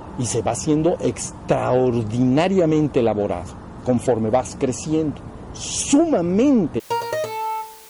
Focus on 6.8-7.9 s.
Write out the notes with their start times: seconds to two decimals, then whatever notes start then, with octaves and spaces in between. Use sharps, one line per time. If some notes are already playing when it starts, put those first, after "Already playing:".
6.90 A#4
7.02 A#4
7.13 D#5
7.24 A4